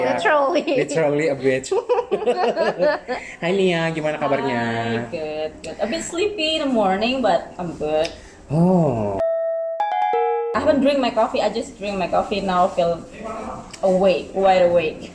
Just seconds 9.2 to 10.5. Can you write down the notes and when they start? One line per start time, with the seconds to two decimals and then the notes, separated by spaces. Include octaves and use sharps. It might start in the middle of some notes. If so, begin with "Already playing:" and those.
Already playing: E5
9.80 G#5
9.92 F#5
10.02 G#5
10.13 A#4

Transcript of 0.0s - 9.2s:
ya. Literally. Literally a bitch. Hai Nia, gimana kabarnya? Hi, good, good. A bit sleepy in the morning, but I'm good. Oh.